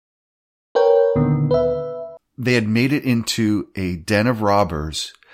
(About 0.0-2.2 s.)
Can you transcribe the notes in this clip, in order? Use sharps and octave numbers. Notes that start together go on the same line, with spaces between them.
A#4 B4 C#5 G5
D2 A#2 D3 D#3 B3
B4 E5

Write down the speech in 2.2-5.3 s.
they had made it into a den of robbers,